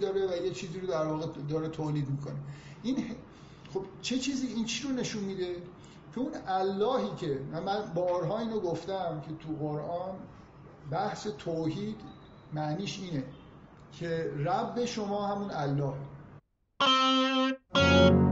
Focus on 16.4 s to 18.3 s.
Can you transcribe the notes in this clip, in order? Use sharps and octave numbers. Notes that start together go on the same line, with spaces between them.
C#4
C4
F2 C#3 F#3 A#3 C#4